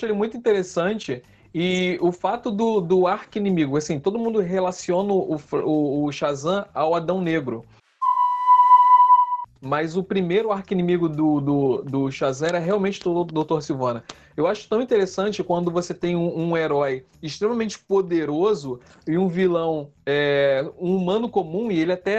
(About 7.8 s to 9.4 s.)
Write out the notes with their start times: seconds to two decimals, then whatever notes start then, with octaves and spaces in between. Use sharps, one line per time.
8.02 C6
8.06 B5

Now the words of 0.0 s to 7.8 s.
ele muito interessante. E o fato do, do arco-inimigo, assim, todo mundo relaciona o, o, o Shazam ao Adão Negro.